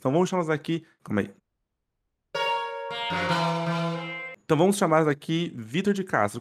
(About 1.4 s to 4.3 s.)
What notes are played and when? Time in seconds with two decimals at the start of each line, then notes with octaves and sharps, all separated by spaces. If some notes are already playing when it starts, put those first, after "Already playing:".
2.35 A#4 C#5
2.90 A#3
3.10 F#2 F3 F#3
3.29 E3
3.66 E3
3.95 C4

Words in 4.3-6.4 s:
Então vamos chamar aqui Vitor de Castro.